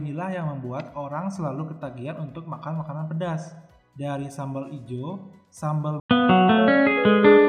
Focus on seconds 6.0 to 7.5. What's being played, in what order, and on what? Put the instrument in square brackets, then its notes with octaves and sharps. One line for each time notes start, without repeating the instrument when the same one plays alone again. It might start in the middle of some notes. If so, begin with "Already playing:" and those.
[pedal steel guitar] B3 [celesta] F5
[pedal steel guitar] F#3 [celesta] F#5
[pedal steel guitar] A3 [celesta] F5
[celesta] C#5
[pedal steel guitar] C#4 [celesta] D5
[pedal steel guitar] G#4
[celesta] B4
[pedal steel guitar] G#3 [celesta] A4
[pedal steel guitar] D4 [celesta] G#4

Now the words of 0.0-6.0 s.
inilah yang membuat orang selalu ketagihan untuk makan makanan pedas dari sambal hijau, sambal